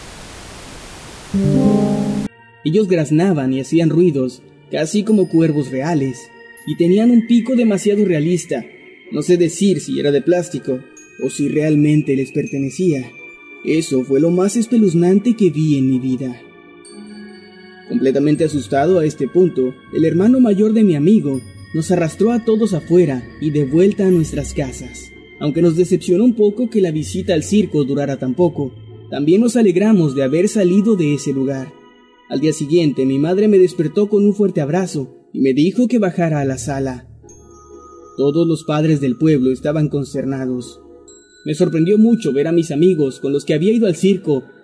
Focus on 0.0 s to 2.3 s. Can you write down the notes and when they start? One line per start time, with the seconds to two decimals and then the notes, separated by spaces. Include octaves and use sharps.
1.34 G3
1.44 D3
1.54 C4
1.65 G#3